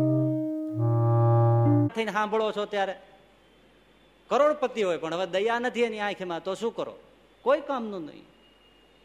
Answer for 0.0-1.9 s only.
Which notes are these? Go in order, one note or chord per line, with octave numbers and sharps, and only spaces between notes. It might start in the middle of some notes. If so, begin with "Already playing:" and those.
Already playing: C3 D#4
A#2
D4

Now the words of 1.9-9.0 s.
થઈને સાંભળો છો ત્યારે. કરોડપતિ હોય, પણ હવે દયા નથી એની આંખમાં, તો શું કરો? કોઈ કામનું નહીં.